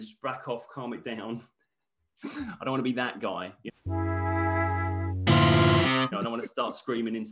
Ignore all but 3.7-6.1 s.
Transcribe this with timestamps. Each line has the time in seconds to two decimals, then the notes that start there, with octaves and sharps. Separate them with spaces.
3.86 F#2 E4 G#4
5.28 A2 D3 F3 A#3 E4 F4 C6
5.84 C3 D#6